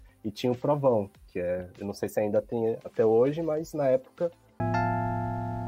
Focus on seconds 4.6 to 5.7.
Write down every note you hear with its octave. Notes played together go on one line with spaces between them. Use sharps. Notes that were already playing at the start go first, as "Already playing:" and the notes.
Already playing: A2 F3 B3 F4 E5 G#5
F5 A5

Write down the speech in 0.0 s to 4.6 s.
e tinha o provão, que é, eu não sei se ainda tem até hoje, mas na época